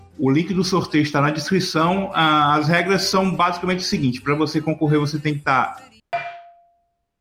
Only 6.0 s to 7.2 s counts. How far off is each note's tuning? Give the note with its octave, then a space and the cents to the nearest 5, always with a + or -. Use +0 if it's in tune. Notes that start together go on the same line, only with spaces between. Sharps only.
F5 -20